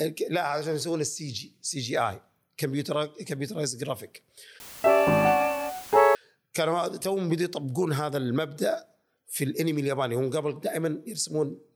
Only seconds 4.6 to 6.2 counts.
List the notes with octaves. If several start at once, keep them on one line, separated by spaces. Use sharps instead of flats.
C#4 G4 D5 E5 A5
G#1
F#5
G#4 A4 C#5 E5 A#5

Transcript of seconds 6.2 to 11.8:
كانوا توهم بدوا يطبقون هذا المبدأ في الانمي الياباني. هم قبل دائما يرسمون